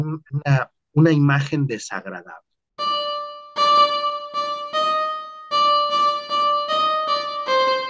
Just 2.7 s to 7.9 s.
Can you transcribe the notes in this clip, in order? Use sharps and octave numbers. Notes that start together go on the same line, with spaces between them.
D5
D5
D5
D#5
D5
D5
D5
D#5
D5
C5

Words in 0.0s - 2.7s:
una, una, imagen desagradable.